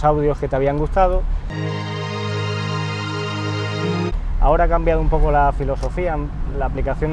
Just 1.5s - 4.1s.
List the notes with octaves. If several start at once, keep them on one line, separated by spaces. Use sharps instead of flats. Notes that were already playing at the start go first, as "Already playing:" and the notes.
Already playing: G#2 D#3 G#3 A#5
C6
D#6
F6
G#2 F3 G#3 D#6